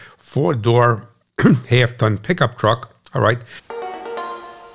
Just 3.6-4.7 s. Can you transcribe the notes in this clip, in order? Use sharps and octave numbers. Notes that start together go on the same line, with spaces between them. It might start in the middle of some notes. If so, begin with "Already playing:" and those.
A#4
F#4
E4
A#4
F4